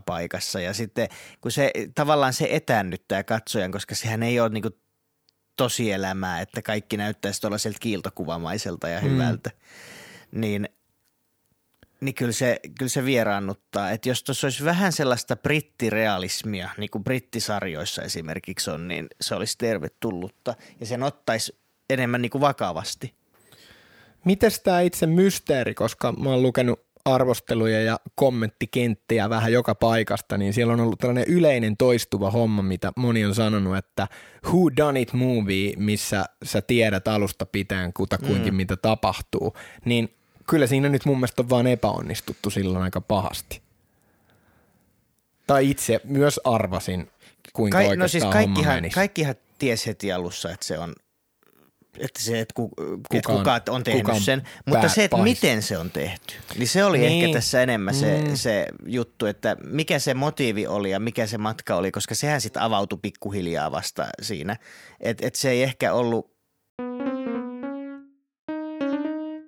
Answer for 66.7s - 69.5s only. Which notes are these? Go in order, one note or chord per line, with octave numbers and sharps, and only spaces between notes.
B3
C#4
C4
A#3
B3
C#4
D#4
C#4
D4
D#4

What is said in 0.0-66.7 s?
paikassa ja sitten kun se tavallaan se etäännyttää katsojan, koska sehän ei ole niinku tosielämää, että kaikki näyttäisi tuollaiselta kiiltokuvamaiselta ja mm. hyvältä, niin– niin kyllä se, kyllä se vieraannuttaa. Että jos tuossa olisi vähän sellaista brittirealismia, niin kuin brittisarjoissa esimerkiksi on, niin se olisi tervetullutta ja sen ottaisi enemmän niin kuin vakavasti. Mites tämä itse mysteeri, koska mä oon lukenut arvosteluja ja kommenttikenttiä vähän joka paikasta, niin siellä on ollut tällainen yleinen toistuva homma, mitä moni on sanonut, että who done it movie, missä sä tiedät alusta pitäen kutakuinkin mm. mitä tapahtuu, niin kyllä siinä nyt mun mielestä on vaan epäonnistuttu silloin aika pahasti. Tai itse myös arvasin, kuinka Kai, no siis kaikkihan, menisi. kaikkihan ties heti alussa, että se on että se, että, ku, kuka, että on- kuka on tehnyt kuka on sen, mutta se, että pahis. miten se on tehty, niin se oli Niin. ehkä tässä enemmän se, Mm. se juttu, että mikä se motiivi oli ja mikä se matka oli, koska sehän sitten avautui pikkuhiljaa vasta siinä, että et se ei ehkä ollut,